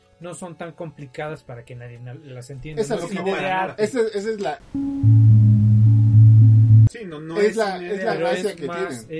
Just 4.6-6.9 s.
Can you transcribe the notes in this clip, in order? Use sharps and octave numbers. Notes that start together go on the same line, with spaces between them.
C#4
A2
G#3
A2
C#4
A2
C4
A2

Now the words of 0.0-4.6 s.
no son tan complicadas para que nadie na- las entienda. Esa No es cine de arte, Esa, esa es la...